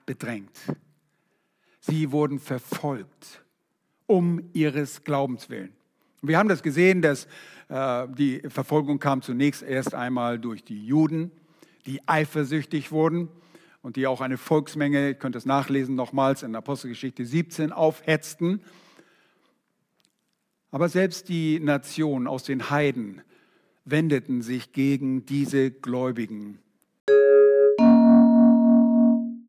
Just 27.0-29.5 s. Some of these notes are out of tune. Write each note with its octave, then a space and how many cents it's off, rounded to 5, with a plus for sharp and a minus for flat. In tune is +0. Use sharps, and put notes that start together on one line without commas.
G#4 +0 C#5 +0
A#3 +10 C#4 -5 D#5 +35